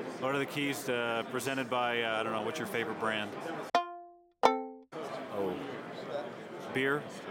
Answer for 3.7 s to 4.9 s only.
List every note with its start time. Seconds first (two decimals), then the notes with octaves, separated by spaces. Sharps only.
3.75 F4
4.43 C4 A4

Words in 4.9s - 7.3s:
Oh. Beer?